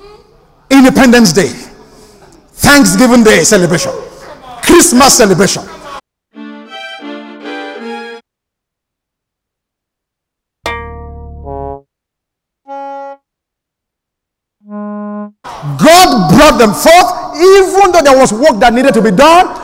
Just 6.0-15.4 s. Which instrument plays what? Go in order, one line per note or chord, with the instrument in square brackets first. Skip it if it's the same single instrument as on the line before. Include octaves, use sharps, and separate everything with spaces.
[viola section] A3 D4
E5 G5
A3 D4 F4
D4 F4 G#4 A4 B4 G5
A#3 A#4 G#5
[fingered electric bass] D1 [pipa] A#3
[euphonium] C#3
[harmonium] C#4
[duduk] G#3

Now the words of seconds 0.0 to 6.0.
Independence Day. Thanksgiving Day celebration. Christmas celebration.